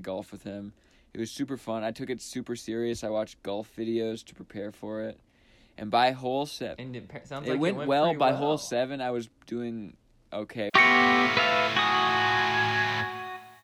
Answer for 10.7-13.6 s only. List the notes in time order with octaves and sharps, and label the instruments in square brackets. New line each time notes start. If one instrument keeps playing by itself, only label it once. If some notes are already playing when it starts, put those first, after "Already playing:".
[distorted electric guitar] A2 F4 [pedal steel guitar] B3 G4 [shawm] E5 [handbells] C#6 A#6 C#7
[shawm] A4 [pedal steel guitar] B4 E5 F5
[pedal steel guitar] F#4 D#6 [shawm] G#5